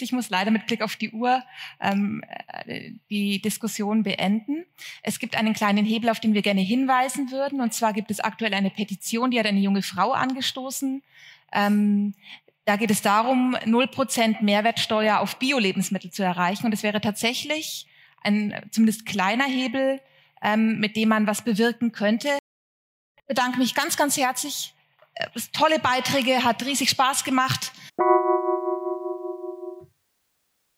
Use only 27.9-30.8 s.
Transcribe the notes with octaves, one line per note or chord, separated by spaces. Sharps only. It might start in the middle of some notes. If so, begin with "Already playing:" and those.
F4 F#4 D#5 F#5 B5 C#6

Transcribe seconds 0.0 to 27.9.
Ich muss leider mit Blick auf die Uhr ähm, äh, die Diskussion beenden. Es gibt einen kleinen Hebel, auf den wir gerne hinweisen würden. Und zwar gibt es aktuell eine Petition, die hat eine junge Frau angestoßen. Ähm, da geht es darum, 0% Mehrwertsteuer auf Bio-Lebensmittel zu erreichen. Und es wäre tatsächlich ein zumindest kleiner Hebel, ähm, mit dem man was bewirken könnte. Ich bedanke mich ganz, ganz herzlich. Äh, tolle Beiträge, hat riesig Spaß gemacht.